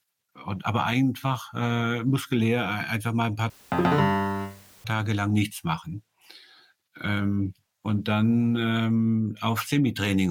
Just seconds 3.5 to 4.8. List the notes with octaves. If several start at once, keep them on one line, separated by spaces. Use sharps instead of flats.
F2
F3
F2
D3
G2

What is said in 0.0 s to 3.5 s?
und, aber einfach äh, muskulär einfach mal ein paar